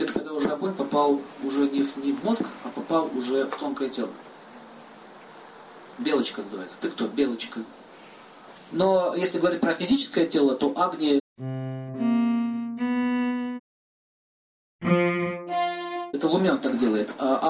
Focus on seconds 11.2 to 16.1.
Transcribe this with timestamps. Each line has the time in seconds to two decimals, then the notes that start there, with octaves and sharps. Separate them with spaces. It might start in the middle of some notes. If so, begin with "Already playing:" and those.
11.39 C3
11.97 A#3
12.78 B3
14.83 F3
15.51 F4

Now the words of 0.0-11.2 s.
это когда уже огонь попал уже не в, не в мозг, а попал уже в тонкое тело. Белочка называется. Ты кто? Белочка. Но если говорить про физическое тело, то Агни,